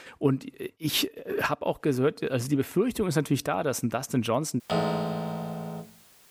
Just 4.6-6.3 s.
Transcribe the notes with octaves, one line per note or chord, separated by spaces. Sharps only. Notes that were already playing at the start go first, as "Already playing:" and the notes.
A1 G#2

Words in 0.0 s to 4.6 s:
Und ich äh, habe auch gehört, also die Befürchtung ist natürlich da, dass ein Dustin Johnson,